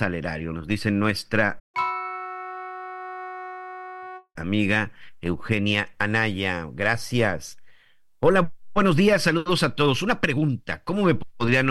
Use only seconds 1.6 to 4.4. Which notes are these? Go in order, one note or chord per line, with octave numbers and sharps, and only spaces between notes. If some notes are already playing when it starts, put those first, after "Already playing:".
F#4 B5 C6 E6 C#7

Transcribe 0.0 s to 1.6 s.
al erario, nos dice nuestra